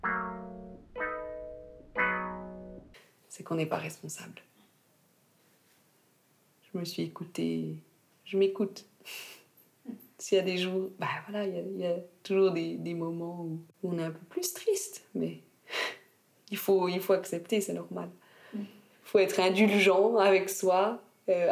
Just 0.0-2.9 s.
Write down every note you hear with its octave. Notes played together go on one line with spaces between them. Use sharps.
F#3 A3 A#3
D#4 A4 B4
F#3 B3 D#4 G#4 B4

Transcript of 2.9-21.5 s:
C'est qu'on n'est pas responsable. je me suis écoutée. Je m'écoute. S'il y a des jours, bah voilà, il y, a toujours des, des, moments où on est un peu plus triste, mais il faut, il faut accepter, c'est normal. Il faut être indulgent avec soi, euh,